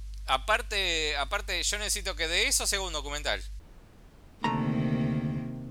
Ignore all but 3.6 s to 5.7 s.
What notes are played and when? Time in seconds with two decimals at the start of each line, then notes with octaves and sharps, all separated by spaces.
4.44 D2 C3 D#3 A3 A#3 A#5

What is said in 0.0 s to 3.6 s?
Aparte, aparte, yo necesito que de eso sea un documental.